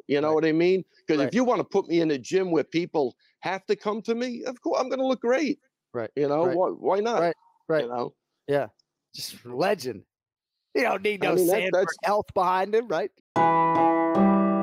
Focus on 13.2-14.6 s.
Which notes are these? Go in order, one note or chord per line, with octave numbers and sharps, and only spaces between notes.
E3 B4
E3
G3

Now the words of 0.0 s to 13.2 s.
You know what I mean? Because Right. if you want to put me in a gym where people have to come to me, of course I'm going to look great. Right. You know, Right. why, why not? Right. Right. You know, Yeah. Just legend. You don't need I no mean, that- Sanford that's- health behind him, right?